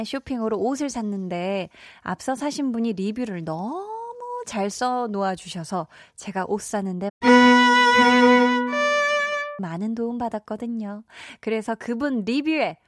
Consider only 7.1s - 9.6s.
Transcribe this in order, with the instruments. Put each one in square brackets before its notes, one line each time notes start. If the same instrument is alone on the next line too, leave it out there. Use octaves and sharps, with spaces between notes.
[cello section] B3 [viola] B4
[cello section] B3
[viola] D5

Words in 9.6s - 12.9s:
많은 도움 받았거든요. 그래서 그분 리뷰에